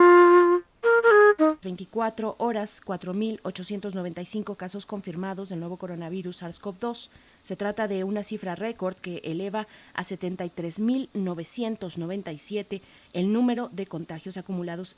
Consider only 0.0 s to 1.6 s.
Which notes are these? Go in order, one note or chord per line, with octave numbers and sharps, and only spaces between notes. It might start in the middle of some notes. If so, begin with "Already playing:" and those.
Already playing: F4
A#4
A#4
G#4
D#4